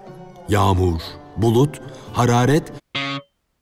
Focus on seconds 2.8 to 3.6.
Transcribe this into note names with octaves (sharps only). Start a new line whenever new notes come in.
C#3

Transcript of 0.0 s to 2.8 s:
yağmur, bulut, hararet